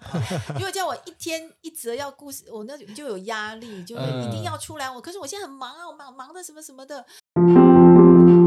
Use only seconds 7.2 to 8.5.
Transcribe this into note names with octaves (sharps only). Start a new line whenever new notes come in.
F3
C4 G4
F3
C4 G4
F3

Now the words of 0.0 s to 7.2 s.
如果叫我一天一则要故事，我那就有压力，就是一定要出来。我可是我现在很忙啊，我忙忙的什么什么的，